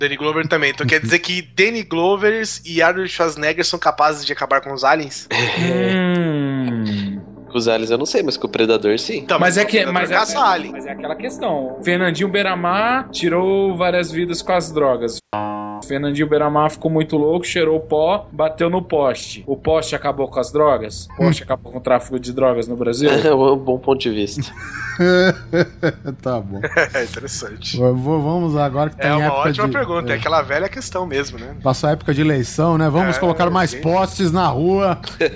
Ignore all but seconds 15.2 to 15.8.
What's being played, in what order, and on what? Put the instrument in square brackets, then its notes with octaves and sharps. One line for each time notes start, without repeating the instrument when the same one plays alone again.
[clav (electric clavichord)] G#2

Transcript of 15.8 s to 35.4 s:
Fernandinho Beiramar ficou muito louco, cheirou pó, bateu no poste. O poste acabou com as drogas? O poste acabou com o tráfico de drogas no Brasil? É um bom ponto de vista. tá bom. É interessante. Vamos lá, agora que tá É em uma época ótima de... pergunta, é. é. aquela velha questão mesmo, né? Passou a época de eleição, né? Vamos É, colocar mais sim. postes na rua.